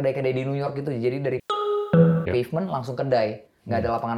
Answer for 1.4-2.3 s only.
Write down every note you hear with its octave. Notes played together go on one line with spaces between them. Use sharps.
G#4
E3